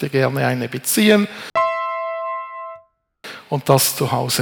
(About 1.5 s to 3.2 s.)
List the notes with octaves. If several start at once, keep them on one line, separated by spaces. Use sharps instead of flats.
E5 C6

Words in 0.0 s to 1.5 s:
ihr gerne eine beziehen